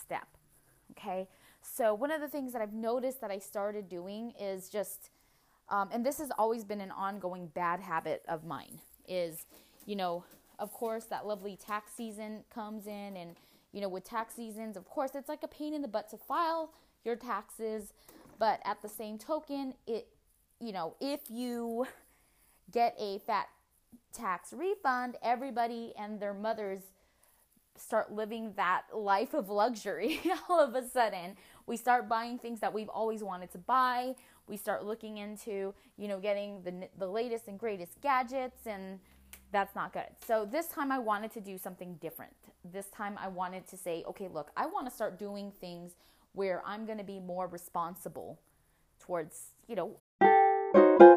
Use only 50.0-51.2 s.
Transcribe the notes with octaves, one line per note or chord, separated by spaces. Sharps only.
G4 A4
D#4 F#4 C5 C#5
F4 B4 C5 G#5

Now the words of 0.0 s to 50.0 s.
step? Okay. So one of the things that I've noticed that I started doing is just um, and this has always been an ongoing bad habit of mine is you know of course that lovely tax season comes in and you know with tax seasons of course it's like a pain in the butt to file your taxes. But at the same token, it, you know, if you get a fat tax refund, everybody and their mothers start living that life of luxury all of a sudden. We start buying things that we've always wanted to buy. We start looking into you know getting the the latest and greatest gadgets and that's not good. So this time i wanted to do something different. This time i wanted to say okay look i want to start doing things where I'm going to be more responsible towards, you know,